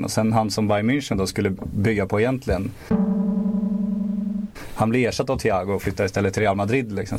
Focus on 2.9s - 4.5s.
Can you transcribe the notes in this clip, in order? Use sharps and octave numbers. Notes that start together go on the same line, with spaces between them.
F#3 G3 A3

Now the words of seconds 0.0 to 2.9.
Och sen han som Bayern München då skulle bygga på egentligen.